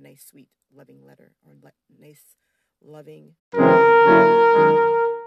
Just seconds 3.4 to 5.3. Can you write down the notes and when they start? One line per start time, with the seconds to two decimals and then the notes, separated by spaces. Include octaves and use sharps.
3.55 F#2 C#3 E3 G#3 C4 A#4
4.04 D3 F#3 A#3 C#4 E4
4.53 F#2 D#3 G#3